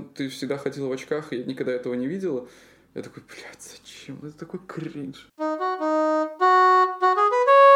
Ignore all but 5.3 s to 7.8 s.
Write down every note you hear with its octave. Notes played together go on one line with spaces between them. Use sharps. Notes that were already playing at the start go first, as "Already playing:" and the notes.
D#4
F#4
D#4
F#4
F#4
G#4
B4
C#5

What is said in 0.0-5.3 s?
ты всегда ходила в очках, и я никогда этого не видела. Я такой, блядь, зачем? Это такой кринж.